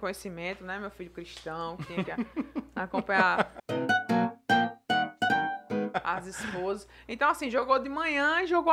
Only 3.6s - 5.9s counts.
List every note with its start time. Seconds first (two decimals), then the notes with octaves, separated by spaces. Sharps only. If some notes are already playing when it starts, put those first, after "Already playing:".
3.69 D2 C3 E3 D#5
3.89 F#5
4.09 B2 F#3 A#3 G#5
4.49 A#2 F3 A#3 G5
4.89 D#2 D#3 G3 F#5
5.22 F#5
5.29 F#2 D#3 G3 G5
5.70 D#3 G#3 B3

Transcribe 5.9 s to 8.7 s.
as esposas. Então, assim, jogou de manhã e jogou